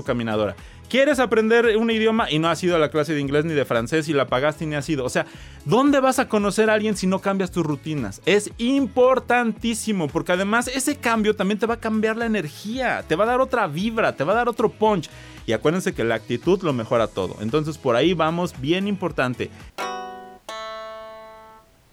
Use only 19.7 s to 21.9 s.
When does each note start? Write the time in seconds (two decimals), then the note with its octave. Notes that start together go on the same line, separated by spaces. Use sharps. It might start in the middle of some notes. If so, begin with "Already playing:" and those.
19.78 G3 B3 F#4
20.49 A3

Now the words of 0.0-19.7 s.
caminadora? ¿Quieres aprender un idioma y no has ido a la clase de inglés ni de francés y la pagaste ni has ido? O sea, ¿dónde vas a conocer a alguien si no cambias tus rutinas? Es importantísimo porque además ese cambio también te va a cambiar la energía, te va a dar otra vibra, te va a dar otro punch. Y acuérdense que la actitud lo mejora todo. Entonces por ahí vamos, bien importante.